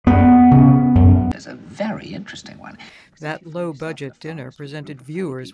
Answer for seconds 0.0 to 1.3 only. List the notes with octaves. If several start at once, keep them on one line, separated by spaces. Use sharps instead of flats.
F#2 B3
C#3
F#2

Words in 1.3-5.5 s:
is a very interesting one. That low budget dinner presented viewers